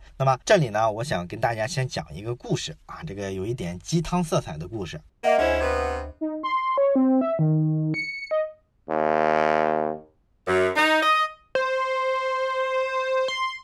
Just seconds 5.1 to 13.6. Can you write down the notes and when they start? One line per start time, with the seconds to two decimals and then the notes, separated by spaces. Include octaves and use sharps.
5.24 A#3 D#5 E5 F#5
5.38 D2 G#3 C#4 E4 C5
5.61 C3 B3
6.21 D#4
6.43 C6
6.78 C#5
6.96 C4
7.21 E5
7.39 D#3
7.94 C#7
8.31 D#5
8.90 D#2
10.48 F#2
10.76 D#4
11.02 D#5
11.55 C5
13.28 C6